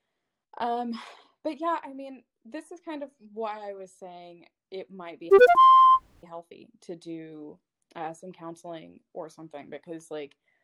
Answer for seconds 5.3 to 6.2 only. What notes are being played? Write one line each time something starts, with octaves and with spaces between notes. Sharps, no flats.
G4
B4
F5
C6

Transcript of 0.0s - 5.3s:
Um, but yeah, I mean, this is kind of why I was saying it might be